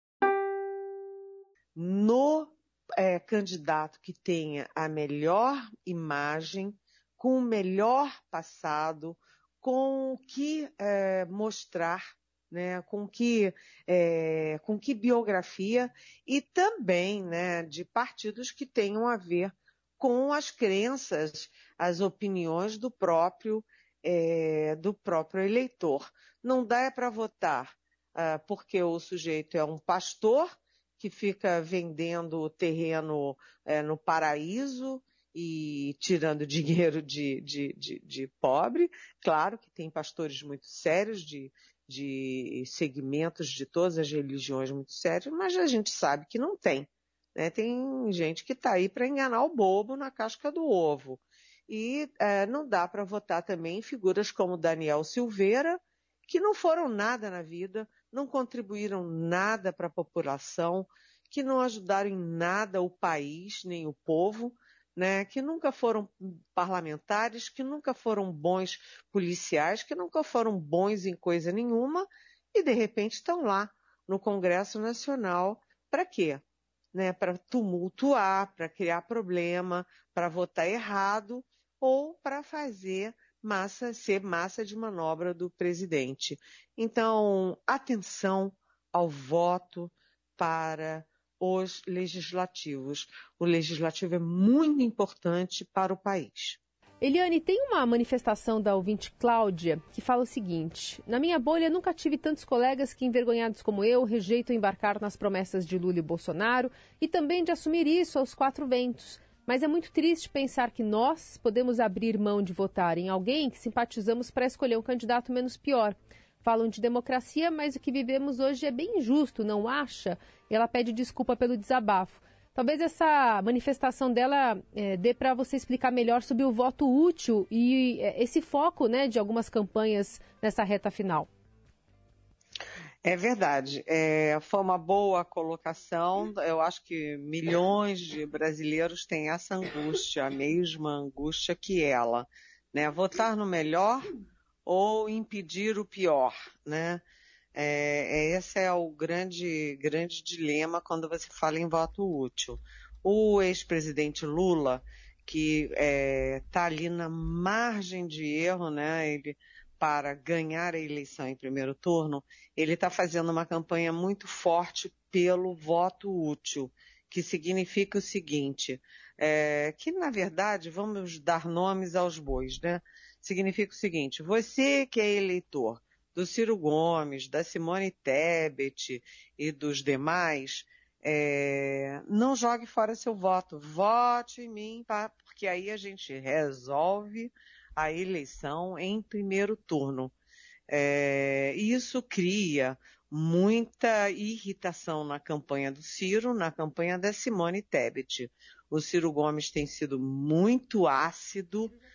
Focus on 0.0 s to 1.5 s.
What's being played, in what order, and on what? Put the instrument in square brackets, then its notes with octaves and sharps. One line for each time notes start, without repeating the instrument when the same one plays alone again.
[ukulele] G4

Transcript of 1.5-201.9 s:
no é, candidato que tenha a melhor imagem, com o melhor passado, com o que é, mostrar, né, com que, é, com que biografia e também, né, de partidos que tenham a ver com as crenças, as opiniões do próprio é, do próprio eleitor. Não dá para votar uh, porque o sujeito é um pastor que fica vendendo terreno é, no paraíso e tirando dinheiro de, de, de, de, pobre. Claro que tem pastores muito sérios, de, de segmentos de todas as religiões muito sérios, mas a gente sabe que não tem. Né? Tem gente que está aí para enganar o bobo na casca do ovo. E é, não dá para votar também em figuras como Daniel Silveira, que não foram nada na vida, não contribuíram nada para a população, que não ajudaram em nada o país, nem o povo, né, que nunca foram parlamentares, que nunca foram bons policiais, que nunca foram bons em coisa nenhuma, e de repente estão lá no Congresso Nacional para quê? Né, para tumultuar, para criar problema, para votar errado ou para fazer massa, ser massa de manobra do presidente. Então, atenção ao voto para os legislativos. O legislativo é muito importante para o país. Eliane, tem uma manifestação da ouvinte Cláudia que fala o seguinte: Na minha bolha nunca tive tantos colegas que, envergonhados como eu, rejeitam embarcar nas promessas de Lula e Bolsonaro e também de assumir isso aos quatro ventos. Mas é muito triste pensar que nós podemos abrir mão de votar em alguém que simpatizamos para escolher um candidato menos pior. Falam de democracia, mas o que vivemos hoje é bem injusto, não acha? Ela pede desculpa pelo desabafo. Talvez essa manifestação dela é, dê para você explicar melhor sobre o voto útil e é, esse foco né, de algumas campanhas nessa reta final. É verdade. É, foi uma boa colocação. Eu acho que milhões de brasileiros têm essa angústia, a mesma angústia que ela. Né? Votar no melhor ou impedir o pior, né? É, esse é o grande, grande dilema quando você fala em voto útil. O ex-presidente Lula, que está é, tá ali na margem de erro, né? Ele para ganhar a eleição em primeiro turno, ele está fazendo uma campanha muito forte pelo voto útil, que significa o seguinte, é, que na verdade vamos dar nomes aos bois, né? Significa o seguinte, você que é eleitor do Ciro Gomes, da Simone Tebet e dos demais, é, não jogue fora seu voto, vote em mim, porque aí a gente resolve a eleição em primeiro turno. É, isso cria muita irritação na campanha do Ciro, na campanha da Simone Tebet. O Ciro Gomes tem sido muito ácido